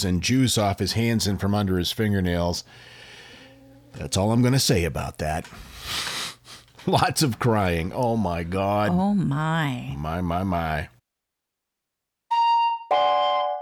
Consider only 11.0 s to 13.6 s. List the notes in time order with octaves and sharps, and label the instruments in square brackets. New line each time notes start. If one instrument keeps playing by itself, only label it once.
[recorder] A#5
[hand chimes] D5 F#5 G#5 [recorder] C6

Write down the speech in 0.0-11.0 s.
and juice off his hands and from under his fingernails. That's all I'm going to say about that. Lots of crying. Oh my God. Oh my. My, my, my.